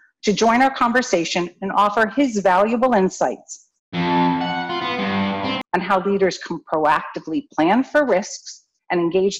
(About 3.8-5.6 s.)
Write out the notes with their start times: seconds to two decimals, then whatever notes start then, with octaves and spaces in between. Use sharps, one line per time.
3.94 F2
4.41 F#5
4.70 F4
4.82 B3
4.99 G2
5.44 C4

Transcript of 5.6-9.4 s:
on how leaders can proactively plan for risks and engage